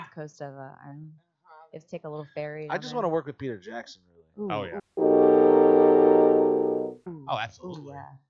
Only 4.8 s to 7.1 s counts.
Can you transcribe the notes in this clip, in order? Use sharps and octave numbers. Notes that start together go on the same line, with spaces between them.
B2 F#3 D#4 G4 A4 A#4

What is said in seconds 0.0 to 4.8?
off the coast of uh, Ireland. Uh-huh. You have to take a little ferry. I just want to work with Peter Jackson, really. Ooh, Oh, yeah.